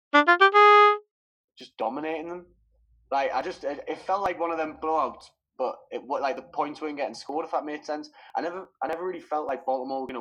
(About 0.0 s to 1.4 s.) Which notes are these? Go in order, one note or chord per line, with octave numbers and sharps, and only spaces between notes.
D4
F4
G4
G#4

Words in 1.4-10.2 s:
just dominating them. Like I just, it, it felt like one of them blowouts, but it wa- like the points weren't getting scored. If that made sense, I never, I never really felt like Baltimore were going to